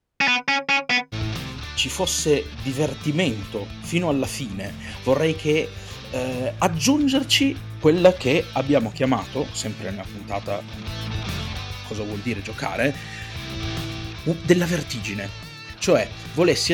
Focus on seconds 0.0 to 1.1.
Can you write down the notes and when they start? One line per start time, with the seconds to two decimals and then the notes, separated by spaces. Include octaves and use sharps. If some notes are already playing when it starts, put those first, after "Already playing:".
0.21 C#4
0.28 B3
0.48 C#4
0.69 C#4
0.90 B3